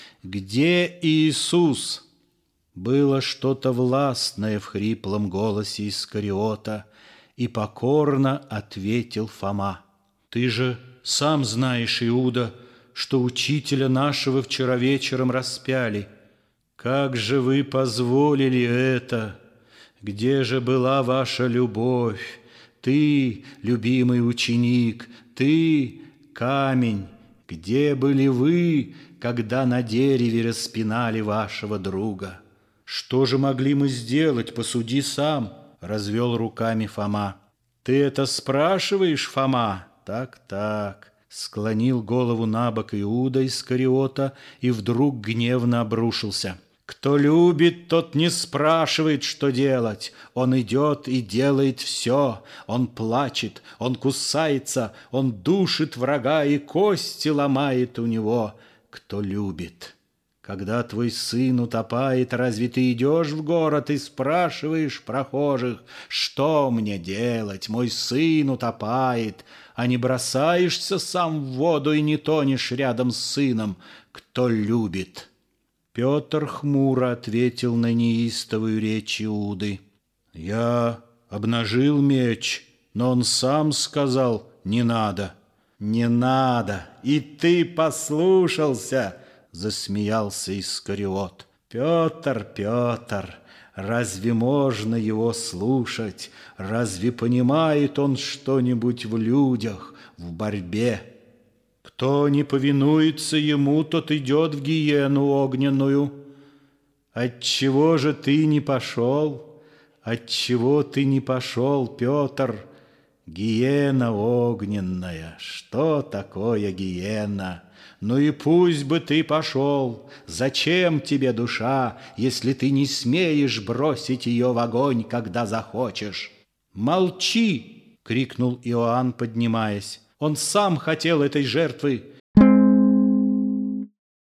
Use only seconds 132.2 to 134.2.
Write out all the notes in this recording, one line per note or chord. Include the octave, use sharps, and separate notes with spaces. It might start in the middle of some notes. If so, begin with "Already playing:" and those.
G#3 C4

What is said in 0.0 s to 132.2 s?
где Иисус?» Было что-то властное в хриплом голосе Искариота, и покорно ответил Фома. «Ты же сам знаешь, Иуда, что учителя нашего вчера вечером распяли. Как же вы позволили это? Где же была ваша любовь? Ты, любимый ученик, ты, камень, где были вы, когда на дереве распинали вашего друга? Что же могли мы сделать, посуди сам, развел руками Фома. Ты это спрашиваешь, Фома? Так, так. Склонил голову на бок Иуда из Кариота и вдруг гневно обрушился. Кто любит, тот не спрашивает, что делать. Он идет и делает все. Он плачет, он кусается, он душит врага и кости ломает у него. Кто любит. Когда твой сын утопает, разве ты идешь в город и спрашиваешь прохожих, что мне делать, мой сын утопает, а не бросаешься сам в воду и не тонешь рядом с сыном, кто любит?» Петр хмуро ответил на неистовую речь Иуды. «Я обнажил меч, но он сам сказал, не надо». «Не надо, и ты послушался!» Засмеялся Искариот. «Петр, Петр, разве можно его слушать? Разве понимает он что-нибудь в людях, в борьбе?» Кто не повинуется ему, тот идет в гиену огненную. Отчего же ты не пошел? Отчего ты не пошел, Петр? Гиена огненная, что такое гиена? Ну и пусть бы ты пошел, зачем тебе душа, если ты не смеешь бросить ее в огонь, когда захочешь? Молчи!— крикнул Иоанн, поднимаясь. Он сам хотел этой жертвы,